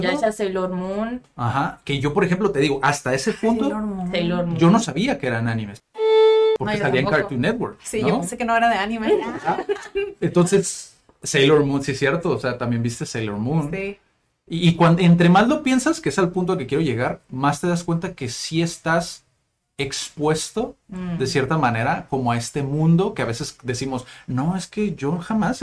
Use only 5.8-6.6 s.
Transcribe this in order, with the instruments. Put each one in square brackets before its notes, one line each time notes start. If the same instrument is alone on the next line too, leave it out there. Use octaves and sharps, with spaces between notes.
[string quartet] A4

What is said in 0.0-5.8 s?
Inuyasha, Sailor Moon, Ajá, que yo, por ejemplo, te digo, hasta ese punto, Sailor Moon. Sailor Moon. yo no sabía que eran animes,